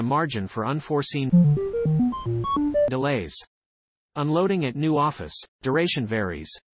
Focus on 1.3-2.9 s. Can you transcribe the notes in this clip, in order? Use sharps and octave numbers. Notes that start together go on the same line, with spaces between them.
F3
D3
G4
A#4
D#3
B3
C6
A#2
C#6
D4
D5